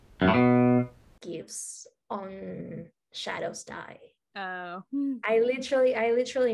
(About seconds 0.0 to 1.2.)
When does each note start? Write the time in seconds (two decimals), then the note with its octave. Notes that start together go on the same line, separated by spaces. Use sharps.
0.22 F#2
0.28 A2
0.34 B2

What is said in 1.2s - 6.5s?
gives on Shadows Die. oh, I literally I literally